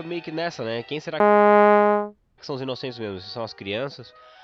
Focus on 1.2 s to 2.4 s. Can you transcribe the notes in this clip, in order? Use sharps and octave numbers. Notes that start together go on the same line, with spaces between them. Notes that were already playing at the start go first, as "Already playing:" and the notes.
Already playing: G#3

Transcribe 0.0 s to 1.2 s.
meio que nessa, né? Quem será